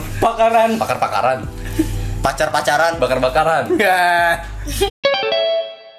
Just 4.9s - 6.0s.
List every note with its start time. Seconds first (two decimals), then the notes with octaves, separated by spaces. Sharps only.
5.05 C#5
5.14 G5
5.23 A4
5.32 E5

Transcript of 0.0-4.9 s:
Pakaran. Pakar-pakaran. pacar-pacaran. Bakar-bakaran. Ya.